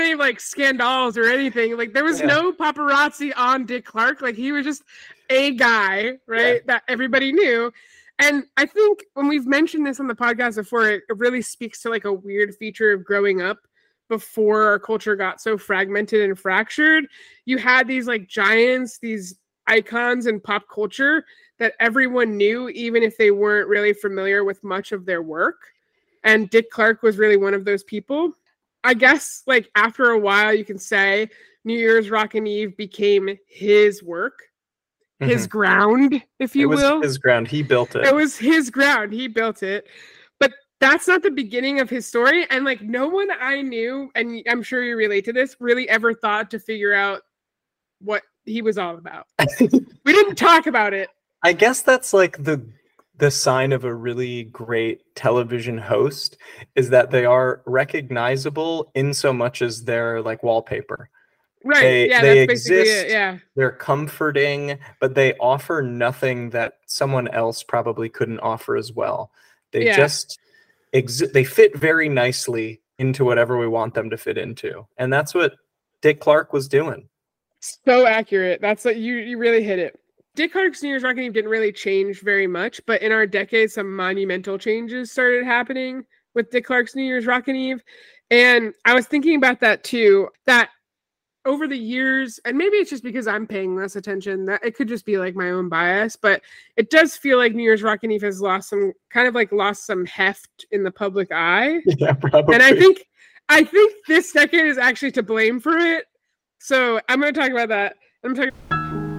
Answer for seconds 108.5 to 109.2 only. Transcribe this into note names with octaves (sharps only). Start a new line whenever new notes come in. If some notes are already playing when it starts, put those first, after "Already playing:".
D#2 E6 G#6
D#3 G#3